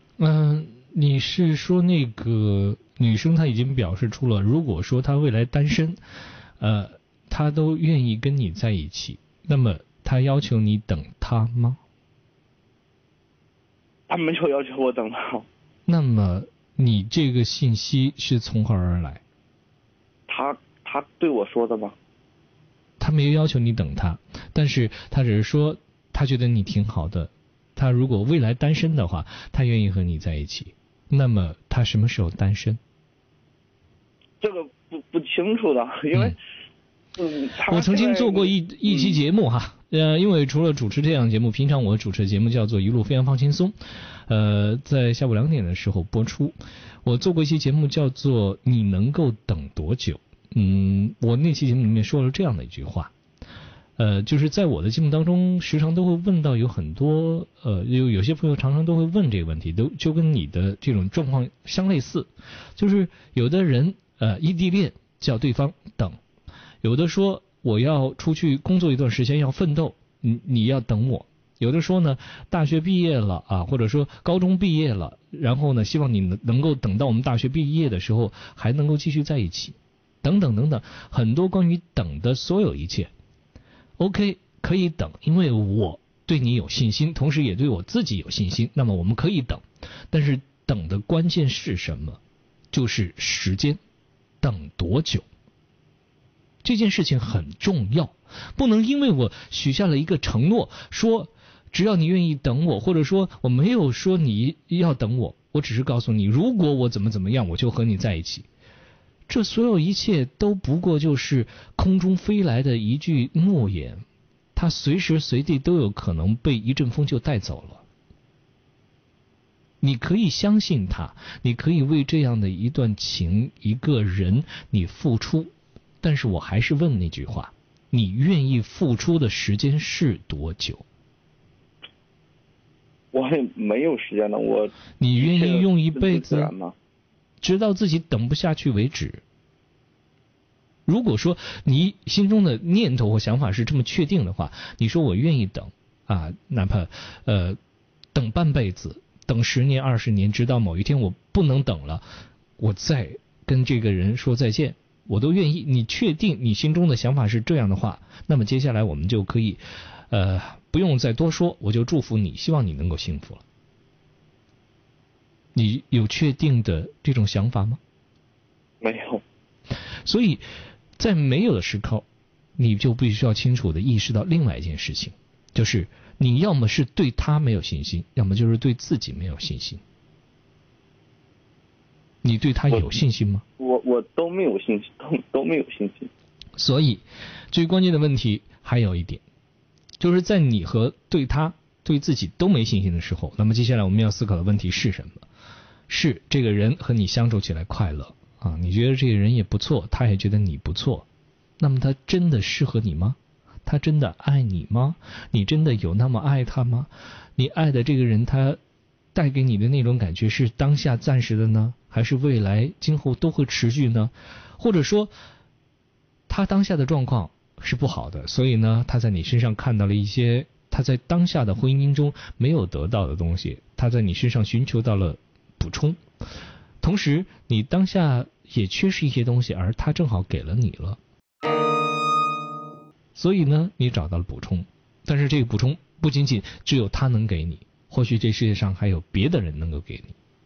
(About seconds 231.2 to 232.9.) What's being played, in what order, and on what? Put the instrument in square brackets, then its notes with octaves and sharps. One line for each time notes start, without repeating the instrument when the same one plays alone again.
[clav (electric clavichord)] D3 D#3 A#3 [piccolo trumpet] D#6